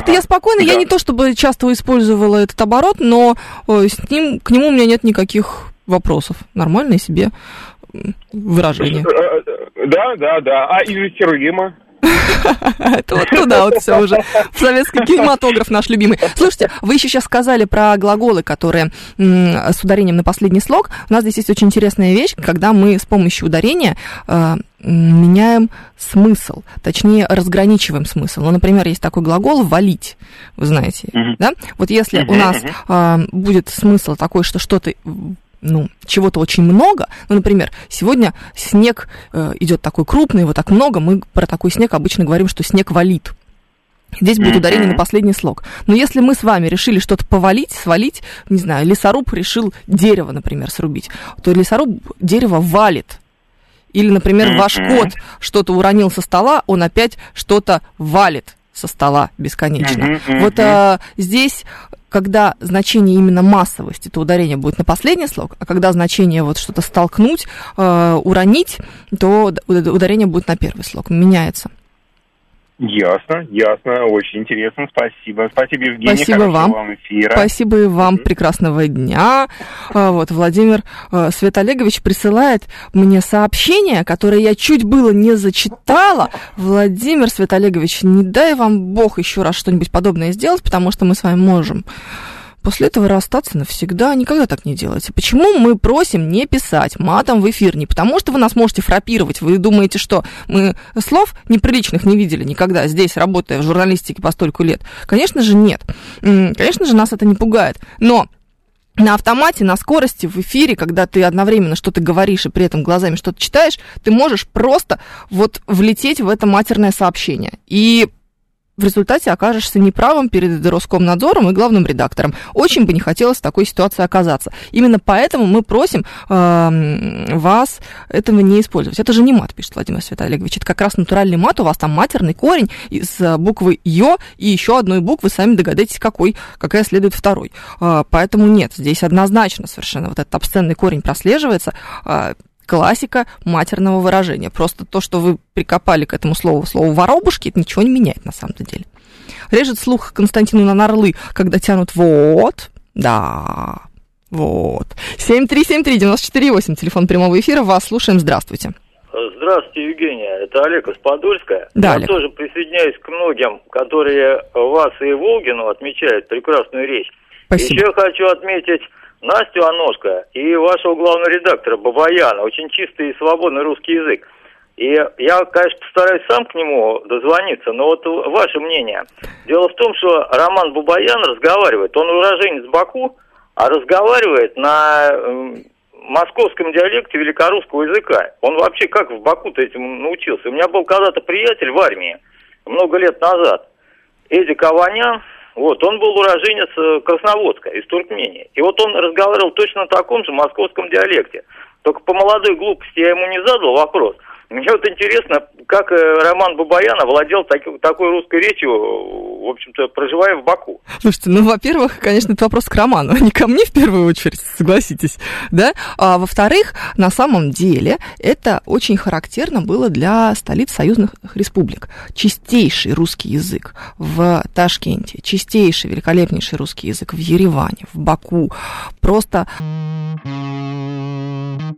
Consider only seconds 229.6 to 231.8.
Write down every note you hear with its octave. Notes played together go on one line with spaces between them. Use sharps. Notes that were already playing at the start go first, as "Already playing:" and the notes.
Already playing: D#3
C#3
D#3